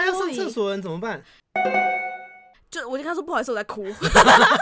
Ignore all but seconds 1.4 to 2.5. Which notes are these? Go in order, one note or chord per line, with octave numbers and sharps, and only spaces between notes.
F#5
C5
F#5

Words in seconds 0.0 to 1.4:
哎、要上厕所的人怎么办？